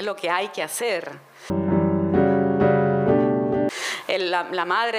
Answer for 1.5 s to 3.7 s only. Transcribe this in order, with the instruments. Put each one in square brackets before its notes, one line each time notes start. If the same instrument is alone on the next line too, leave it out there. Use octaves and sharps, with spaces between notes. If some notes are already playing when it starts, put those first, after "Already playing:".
Already playing: [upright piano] F#2 E3 G3
F#2 E3 G3
C#3 G3 C#4 F#4
C#3 G3 C#4 F#4
B2 A3 D4 G4
D4 G4